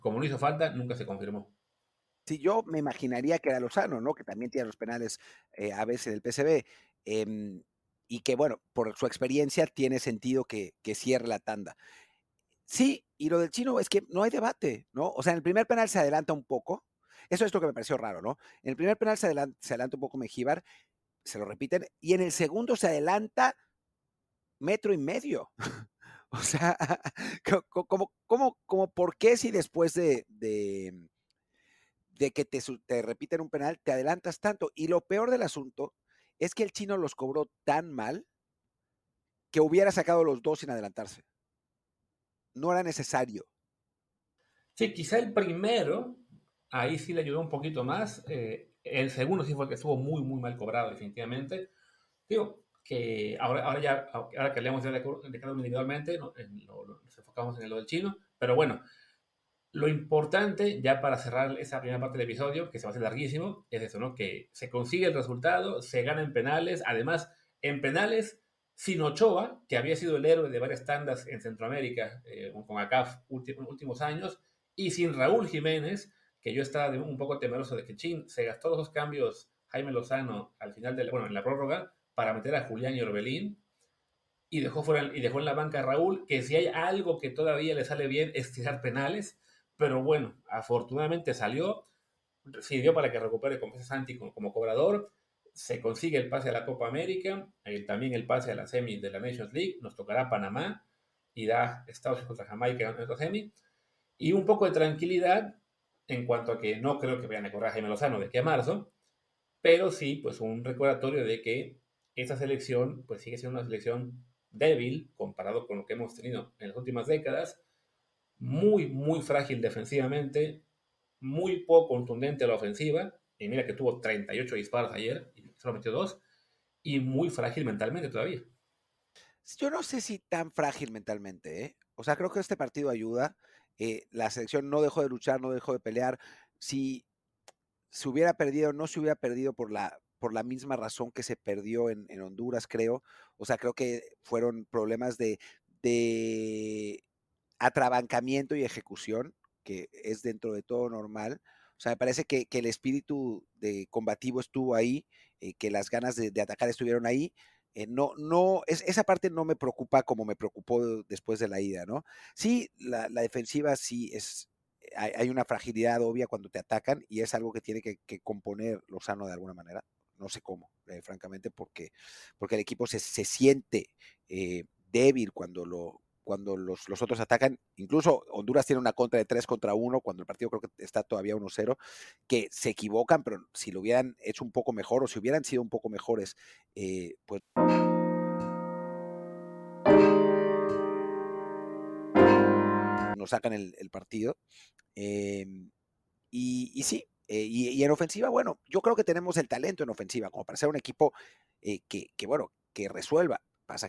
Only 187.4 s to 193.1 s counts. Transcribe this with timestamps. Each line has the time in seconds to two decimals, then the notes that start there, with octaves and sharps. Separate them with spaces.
187.56 F3 A#3 D#4
189.86 D#3 G#3 D#4 G4 D5
192.15 G#2 G3 C4 F4 A#4